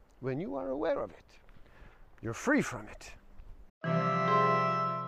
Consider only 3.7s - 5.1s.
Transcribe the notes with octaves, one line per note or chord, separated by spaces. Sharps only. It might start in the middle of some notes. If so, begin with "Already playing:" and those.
C3 E3 F3 G3 E5
G#4 C6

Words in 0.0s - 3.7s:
When you are aware of it, you're free from it.